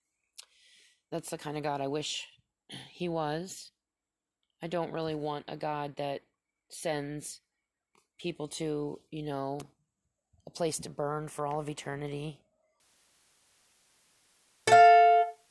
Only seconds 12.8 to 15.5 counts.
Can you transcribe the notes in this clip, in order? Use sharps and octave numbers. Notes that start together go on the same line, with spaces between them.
A4 F5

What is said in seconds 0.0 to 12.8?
That's the kind of God I wish he was. I don't really want a God that sends people to, you know, a place to burn for all of eternity